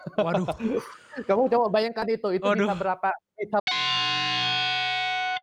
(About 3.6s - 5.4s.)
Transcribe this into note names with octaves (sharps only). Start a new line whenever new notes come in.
F#5 C6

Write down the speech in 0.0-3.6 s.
waduh Kamu coba bayangkan itu, itu Waduh. bisa berapa? Bisa